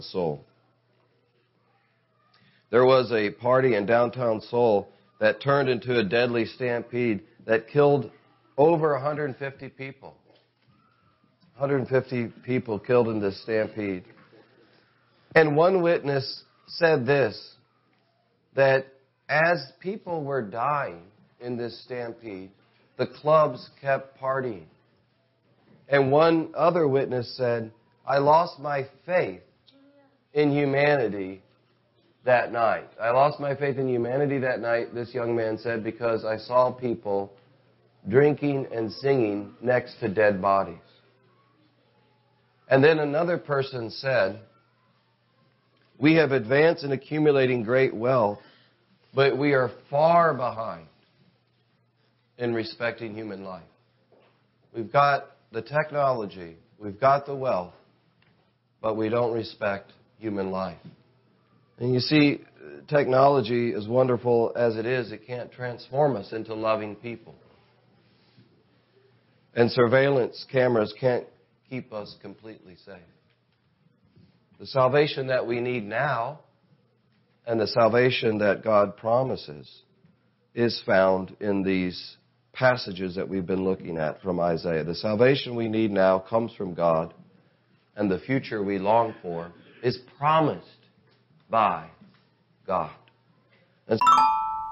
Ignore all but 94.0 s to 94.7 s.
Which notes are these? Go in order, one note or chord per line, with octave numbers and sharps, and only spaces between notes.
B5
E6
D6
A5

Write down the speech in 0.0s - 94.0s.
Seoul. There was a party in downtown Seoul that turned into a deadly stampede that killed over 150 people. 150 people killed in this stampede. And one witness said this, that as people were dying in this stampede, the clubs kept partying. And one other witness said, I lost my faith in humanity that night. I lost my faith in humanity that night, this young man said, because I saw people drinking and singing next to dead bodies. And then another person said, we have advanced in accumulating great wealth, but we are far behind in respecting human life. We've got the technology, we've got the wealth, but we don't respect human life. And you see, technology, as wonderful as it is, it can't transform us into loving people. And surveillance cameras can't keep us completely safe. The salvation that we need now and the salvation that God promises is found in these passages that we've been looking at from Isaiah. The salvation we need now comes from God, and the future we long for is promised by God. And